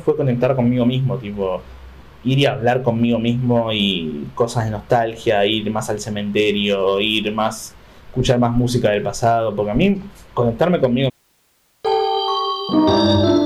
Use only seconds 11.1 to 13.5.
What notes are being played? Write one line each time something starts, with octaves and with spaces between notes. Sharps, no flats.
G4 A4 G5 A5
C#6
G3 B3 D#4
G2 G#3 D#4 E4 G4 D5 A#5
D4 F4 E5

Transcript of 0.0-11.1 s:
fue conectar conmigo mismo, tipo, ir y hablar conmigo mismo y cosas de nostalgia, ir más al cementerio, ir más, escuchar más música del pasado, porque a mí conectarme conmigo